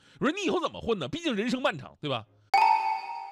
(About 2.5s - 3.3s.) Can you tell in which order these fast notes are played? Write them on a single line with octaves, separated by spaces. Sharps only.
G5 A5 A#5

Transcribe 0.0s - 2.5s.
我说你以后怎么混呢？毕竟人生漫长，对吧？